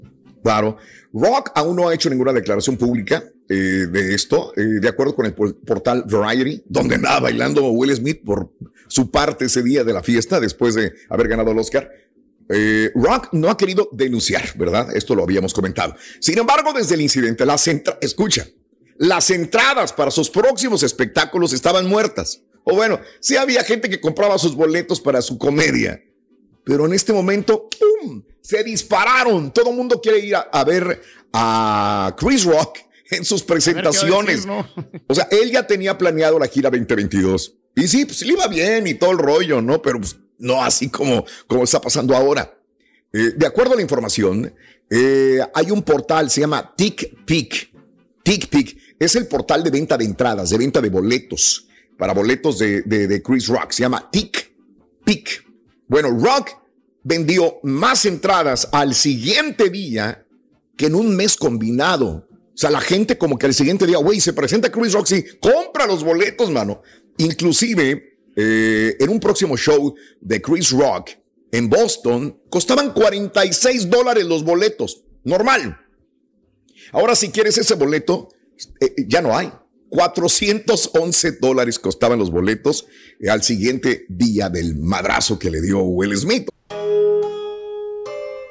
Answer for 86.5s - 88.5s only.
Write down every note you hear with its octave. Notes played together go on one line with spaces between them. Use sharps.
E3 G#3 G#4
G#4
C5 D5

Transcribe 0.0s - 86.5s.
Claro. Rock aún no ha hecho ninguna declaración pública eh, de esto, eh, de acuerdo con el por- portal Variety, donde andaba bailando Will Smith por su parte ese día de la fiesta después de haber ganado el Oscar. Eh, Rock no ha querido denunciar, ¿verdad? Esto lo habíamos comentado. Sin embargo, desde el incidente, las entra- escucha, las entradas para sus próximos espectáculos estaban muertas. O bueno, sí había gente que compraba sus boletos para su comedia. Pero en este momento, ¡pum! Se dispararon. Todo el mundo quiere ir a ver a Chris Rock en sus presentaciones. ¿no? O sea, él ya tenía planeado la gira 2022. Y sí, pues le iba bien y todo el rollo, ¿no? Pero pues, no así como, como está pasando ahora. Eh, de acuerdo a la información, eh, hay un portal, se llama TickPick. TickPick es el portal de venta de entradas, de venta de boletos, para boletos de, de, de Chris Rock. Se llama TickPick. Bueno, Rock vendió más entradas al siguiente día que en un mes combinado. O sea, la gente como que al siguiente día, güey, se presenta Chris Rock, sí, compra los boletos, mano. Inclusive, eh, en un próximo show de Chris Rock en Boston, costaban 46 dólares los boletos. Normal. Ahora, si quieres ese boleto, eh, eh, ya no hay. 411 dólares costaban los boletos eh, al siguiente día del madrazo que le dio Will Smith.